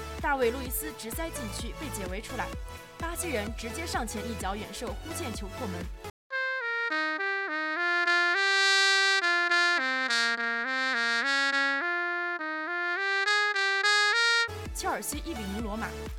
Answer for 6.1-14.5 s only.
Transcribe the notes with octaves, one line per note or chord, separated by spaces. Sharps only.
C5
A#4
D#4
G4
D#4
F4
F4
G4
F4
F4
C4
A#3
A#3
C4
A#3
C#4
C#4
F4
D#4
F4
G4
G#4
G4
G#4
A#4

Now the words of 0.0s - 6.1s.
大卫·路易斯直塞禁区被解围出来，巴西人直接上前一脚远射弧线球破门，